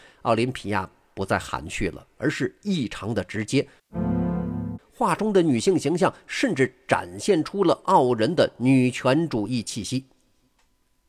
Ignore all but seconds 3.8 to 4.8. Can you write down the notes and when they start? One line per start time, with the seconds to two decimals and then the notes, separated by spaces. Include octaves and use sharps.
3.92 C#2 G#2 F3 A3 B3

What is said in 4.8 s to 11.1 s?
画中的女性形象甚至展现出了傲人的女权主义气息。